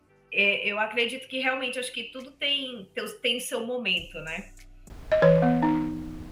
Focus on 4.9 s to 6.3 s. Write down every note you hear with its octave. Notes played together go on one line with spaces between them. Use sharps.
D#5
E3 C#5
B3
D#4